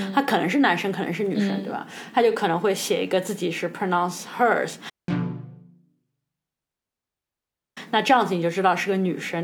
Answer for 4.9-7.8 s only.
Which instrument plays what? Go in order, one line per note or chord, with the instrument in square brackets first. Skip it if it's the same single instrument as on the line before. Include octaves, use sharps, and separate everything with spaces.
[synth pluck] B2 D3 F3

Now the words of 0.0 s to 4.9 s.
他可能是男生，可能是女生，对吧？他就可能会写一个自己是 pronounce hers，